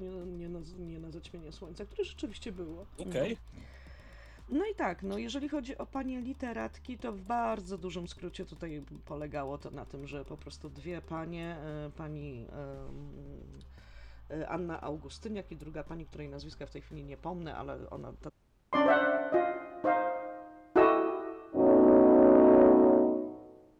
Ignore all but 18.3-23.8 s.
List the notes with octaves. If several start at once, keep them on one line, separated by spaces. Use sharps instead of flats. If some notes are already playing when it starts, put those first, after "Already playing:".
C#4 D4 D5 C6
C5 E5 F#5
F4 D#5
D#4 C5 D#5 F5
E4 F#4 G4 A4 D#5 E6
F2 A2 B3 C#4 D#4 F#4